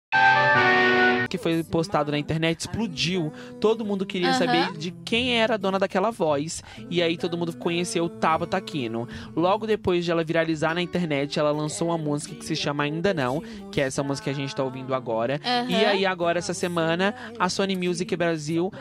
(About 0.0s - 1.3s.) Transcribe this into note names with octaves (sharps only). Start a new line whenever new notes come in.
C3 G5 A5
D5
B2 F#4 A#4 F#5